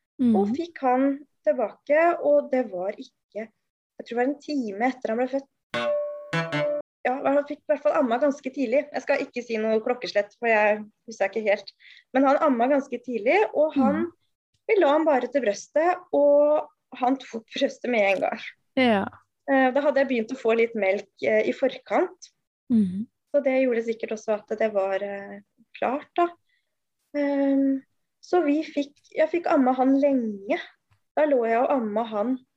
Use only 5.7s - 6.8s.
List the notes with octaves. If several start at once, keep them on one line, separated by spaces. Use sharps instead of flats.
A#2
E3
D3